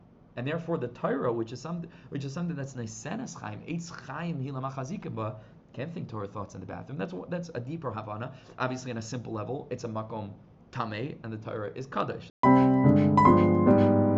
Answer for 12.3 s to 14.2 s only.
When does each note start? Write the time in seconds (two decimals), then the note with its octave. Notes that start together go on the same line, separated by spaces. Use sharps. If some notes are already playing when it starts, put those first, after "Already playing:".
12.43 C3 G3 C4 B5
12.84 G2 D3 G#3
13.17 B5
13.25 G2 F3 G#3 B3 C6
13.66 G#2 G3 B3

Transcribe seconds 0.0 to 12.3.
and therefore the Torah, which is something which is something that's nisenas chaim, eitz chaim hilamachazikim, can't think Torah thoughts in the bathroom. That's that's a deeper havana. Obviously, on a simple level, it's a makom tameh, and the Torah is kaddish.